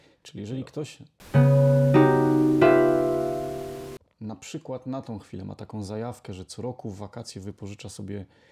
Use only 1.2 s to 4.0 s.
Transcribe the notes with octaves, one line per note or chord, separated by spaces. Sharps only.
C#3 B3
D#4 F#4 G4
F4 G4 B4 E5 F5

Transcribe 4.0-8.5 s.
na przykład na tą chwilę ma taką zajawkę, że co roku w wakacje wypożycza sobie